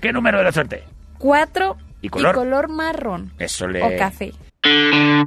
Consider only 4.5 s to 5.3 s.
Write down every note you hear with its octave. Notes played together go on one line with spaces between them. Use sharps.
D3
D3